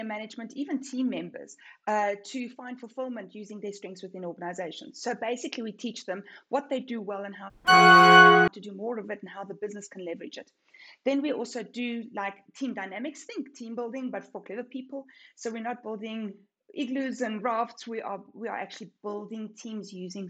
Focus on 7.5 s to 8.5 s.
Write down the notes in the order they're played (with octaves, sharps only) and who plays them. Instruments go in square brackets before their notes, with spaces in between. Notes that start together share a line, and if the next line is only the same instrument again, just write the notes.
[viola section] F3 G#4 [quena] F#5 [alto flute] C#6 [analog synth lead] F#6